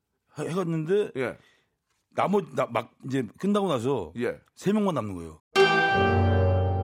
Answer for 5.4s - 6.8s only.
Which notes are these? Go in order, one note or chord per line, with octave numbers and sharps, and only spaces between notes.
E3 G4 G5
F#2 A#2 D3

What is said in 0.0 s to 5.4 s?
해- 해갔는데 예, 나머지 나, 막 이제 끝나고 나서 예, 세 명만 남는 거예요.